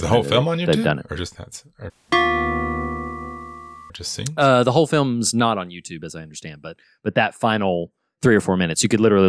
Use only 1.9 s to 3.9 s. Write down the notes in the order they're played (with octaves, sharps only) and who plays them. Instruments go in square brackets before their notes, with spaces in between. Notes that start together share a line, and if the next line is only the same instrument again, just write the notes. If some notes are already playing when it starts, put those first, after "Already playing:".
[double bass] D#2 B3 [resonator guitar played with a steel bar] F4 [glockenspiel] C#6 D6 B6